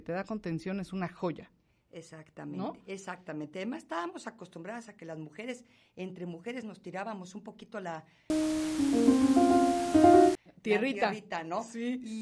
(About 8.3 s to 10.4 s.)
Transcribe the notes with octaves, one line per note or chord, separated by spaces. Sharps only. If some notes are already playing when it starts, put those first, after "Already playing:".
Already playing: D#4
C#4
A#3
C4
C#4
F4
F4
D#4
F4
F#4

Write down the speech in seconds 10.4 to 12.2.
tierrita, ¿no? Sí.